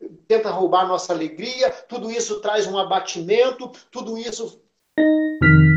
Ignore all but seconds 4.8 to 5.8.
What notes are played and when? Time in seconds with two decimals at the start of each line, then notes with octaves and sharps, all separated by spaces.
4.98 D#4 A#6
5.41 F2 C3 D#3 F6 B6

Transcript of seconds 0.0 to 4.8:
tenta roubar nossa alegria, tudo isso traz um abatimento, tudo isso